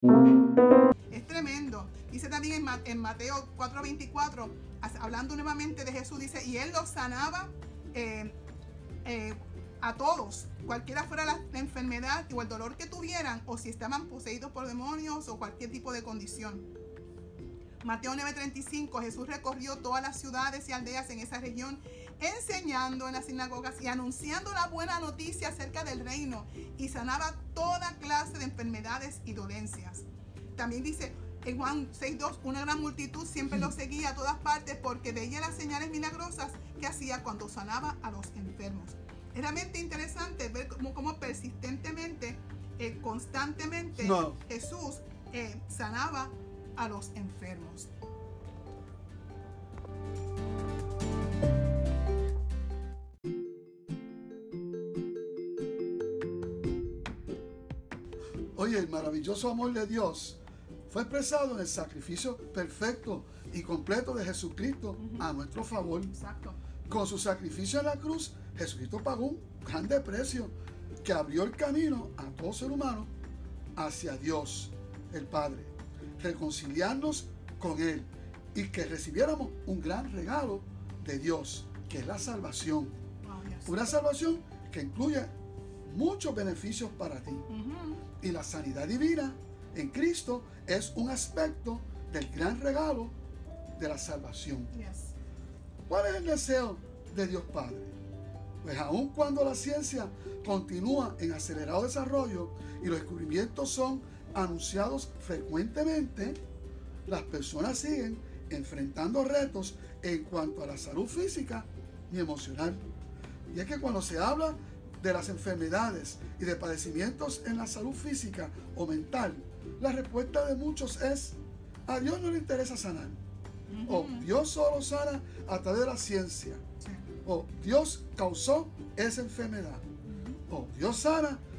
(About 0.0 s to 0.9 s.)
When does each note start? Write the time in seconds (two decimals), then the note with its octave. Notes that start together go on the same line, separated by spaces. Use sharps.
0.03 B2
0.09 A3
0.13 C3 A#3
0.57 B3
0.71 C4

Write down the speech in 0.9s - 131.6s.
Es tremendo. Dice también en Mateo 4:24, hablando nuevamente de Jesús, dice, y él los sanaba eh, eh, a todos, cualquiera fuera la, enfermedad o el dolor que tuvieran, o si estaban poseídos por demonios o cualquier tipo de condición. Mateo 9:35, Jesús recorrió todas las ciudades y aldeas en esa región, enseñando en las sinagogas y anunciando la buena noticia acerca del reino y sanaba toda clase de enfermedades y dolencias. También dice en Juan 6:2, una gran multitud siempre lo seguía a todas partes porque veía las señales milagrosas que hacía cuando sanaba a los enfermos. Es realmente interesante ver cómo, persistentemente, eh, constantemente Jesús eh, sanaba a los enfermos. Oye, el maravilloso amor de Dios fue expresado en el sacrificio perfecto y completo de Jesucristo a nuestro favor. Exacto. Con su sacrificio en la cruz, Jesucristo pagó un grande precio que abrió el camino a todo ser humano hacia Dios, el Padre reconciliarnos con Él y que recibiéramos un gran regalo de Dios, que es la salvación. Una salvación que incluye muchos beneficios para ti. Y la sanidad divina en Cristo es un aspecto del gran regalo de la salvación. ¿Cuál es el deseo de Dios Padre? Pues aun cuando la ciencia continúa en acelerado desarrollo y los descubrimientos son anunciados frecuentemente, las personas siguen enfrentando retos en cuanto a la salud física y emocional. Y es que cuando se habla de las enfermedades y de padecimientos en la salud física o mental, la respuesta de muchos es, a Dios no le interesa sanar. O Dios solo sana a través de la ciencia. O Dios causó esa enfermedad. O Dios sana